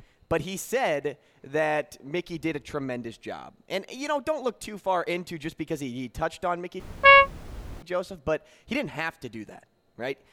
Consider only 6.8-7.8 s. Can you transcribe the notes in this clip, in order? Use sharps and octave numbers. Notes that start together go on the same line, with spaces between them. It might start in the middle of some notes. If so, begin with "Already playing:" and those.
C#5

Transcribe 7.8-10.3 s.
Joseph, but he didn't have to do that, right?